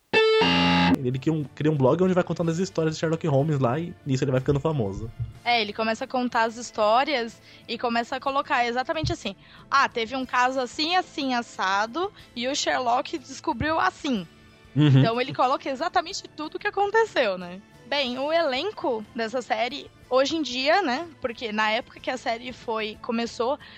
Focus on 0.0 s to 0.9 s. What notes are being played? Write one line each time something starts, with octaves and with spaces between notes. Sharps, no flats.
A4
F2 A#5